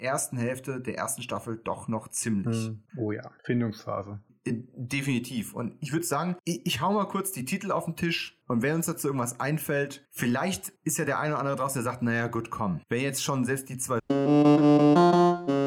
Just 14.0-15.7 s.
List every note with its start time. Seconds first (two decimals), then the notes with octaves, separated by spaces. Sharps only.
14.10 C#3
14.26 D3
14.45 D3
14.57 D#3
14.61 D3
14.79 D3
14.95 F3
15.12 F3
15.48 C#3